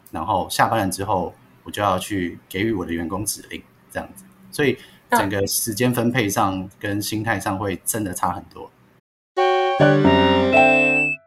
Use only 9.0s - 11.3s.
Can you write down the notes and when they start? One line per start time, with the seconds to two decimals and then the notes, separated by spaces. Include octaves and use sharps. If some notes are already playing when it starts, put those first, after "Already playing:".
9.37 F#4 C#5 G5
9.80 D3 G3 C#5 D5 F#6
10.04 F#2 C4 A#5
10.53 D3 E5 G5 E7